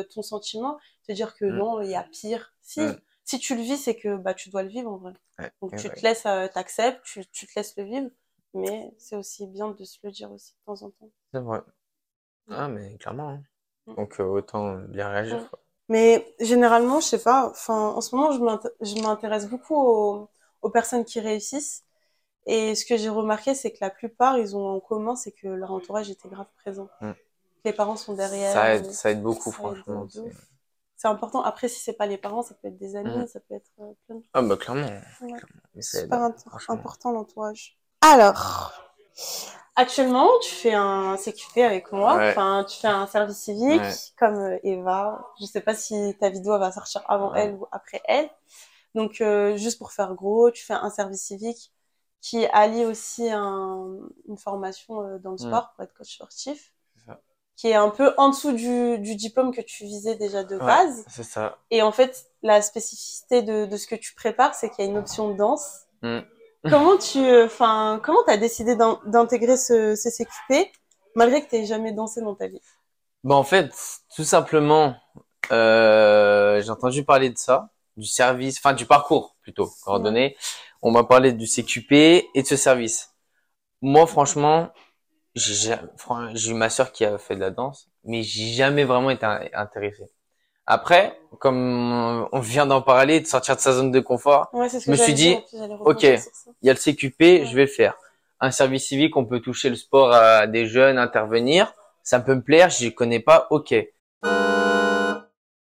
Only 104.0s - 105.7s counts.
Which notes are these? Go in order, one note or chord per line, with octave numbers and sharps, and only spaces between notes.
G2 G#3 A#4 D#6 F#6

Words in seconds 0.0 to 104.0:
ton sentiment, te dire que Mm. non, il y a pire. Si Mm. si tu le vis, c'est que bah tu dois le vivre en vrai. Ouais, Donc tu te laisses, euh, t'acceptes, tu, tu te laisses le vivre, mais c'est aussi bien de se le dire aussi de temps en temps. C'est vrai. Ah, mais clairement. hein. Mm. Donc, euh, autant bien réagir. Mais généralement, je sais pas, enfin, en ce moment, je m'int- je m'intéresse beaucoup aux, aux personnes qui réussissent. Et ce que j'ai remarqué, c'est que la plupart, ils ont en commun, c'est que leur entourage était grave présent. Mm. Les parents sont derrière. Ça aide, euh, ça aide beaucoup, ça franchement. c'est-. C'est important. Après, si c'est pas les parents, ça peut être des amis, Mm. ça peut être euh, plein de Ah, bah, clairement. Ouais. clairement. Mais ça aide, super hein, important l'entourage. Alors, actuellement, tu fais un CQP avec moi. Ouais. Enfin, tu fais un service civique Ouais. comme euh, Eva. Je sais pas si ta vidéo va sortir avant Ouais. elle ou après elle. Donc, euh, juste pour faire gros, tu fais un service civique qui allie aussi un, une formation euh, dans le Mm. sport pour être coach sportif, ça. qui est un peu en dessous du, du diplôme que tu visais déjà de base. C'est ça. Et en fait, la spécificité de, de ce que tu prépares, c'est qu'il y a une option de danse. Mm. Comment tu, enfin, comment t'as décidé d'in- d'intégrer ce, ce CQP malgré que t'aies jamais dansé dans ta vie? Bah, en fait, tout simplement, euh, j'ai entendu parler de ça, du service, enfin du parcours plutôt, coordonné. On m'a parlé du CQP et de ce service. Moi, franchement, j'ai eu ma sœur qui a fait de la danse, mais j'ai jamais vraiment été in- intéressé. Après, comme on vient d'en parler, de sortir de sa zone de confort, Ouais, Je me suis dit, ok. il y a le CQP, je vais le faire. Un service civique, on peut toucher le sport à des jeunes, intervenir. Ça peut me plaire, je connais pas, ok.